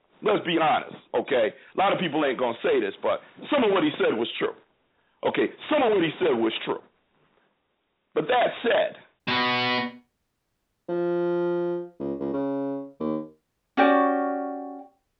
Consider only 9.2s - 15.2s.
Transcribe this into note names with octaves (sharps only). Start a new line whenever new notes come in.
B2 B3
F3
C#2
C#2
C#3
D#2
C#4 F#4 G4 D5